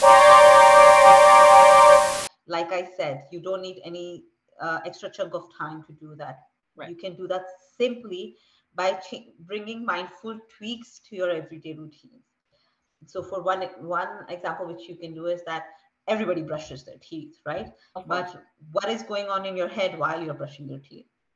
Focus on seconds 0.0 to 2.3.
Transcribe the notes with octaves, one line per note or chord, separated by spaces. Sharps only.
C#5 D5 G5 A#5 C6 D6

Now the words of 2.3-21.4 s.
like I said, you don't need any uh, extra chunk of time to do that. Right. You can do that simply by ch- bringing mindful tweaks to your everyday routines. So, for one one example, which you can do is that everybody brushes their teeth, right? But what is going on in your head while you're brushing your teeth?